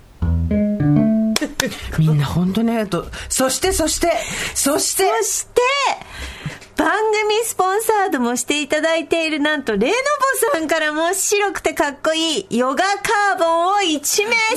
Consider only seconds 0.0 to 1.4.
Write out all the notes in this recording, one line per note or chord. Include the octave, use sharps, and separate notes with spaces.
E2
G#3
D3
A3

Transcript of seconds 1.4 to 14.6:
みんな本当にありがとう。そして、そして、そして、そして 番組スポンサードもしていただいているなんとレノボさんからも白くてかっこいいヨガカーボンを1名様もう